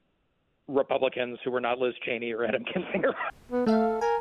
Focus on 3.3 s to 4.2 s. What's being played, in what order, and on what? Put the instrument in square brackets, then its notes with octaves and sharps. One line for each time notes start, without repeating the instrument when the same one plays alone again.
[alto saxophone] B3
[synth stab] A3 E5 F5 [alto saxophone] A4
[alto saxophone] A#4 [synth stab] G#5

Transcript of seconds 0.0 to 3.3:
Republicans who were not Liz Cheney or Adam Kinzinger